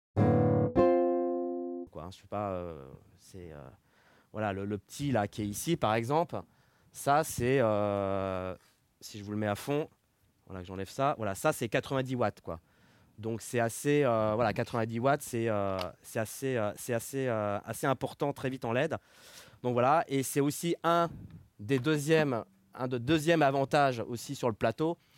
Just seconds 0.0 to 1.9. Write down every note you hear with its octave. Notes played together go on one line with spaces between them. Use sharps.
F#2 A2 D3 A#3 B3
C4 F4 C5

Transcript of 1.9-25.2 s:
Quoi. Hein. Je pas, voilà, le, le, petit là qui est ici par exemple, ça c'est, si je vous le mets à fond, voilà que j'enlève ça, voilà, ça c'est 90 watts quoi. Donc c'est assez, euh, voilà, 90 watts, c'est euh, assez, euh, c'est assez, assez important très vite en LED. Donc voilà, et c'est aussi un des deuxièmes, un de deuxième avantage aussi sur le plateau,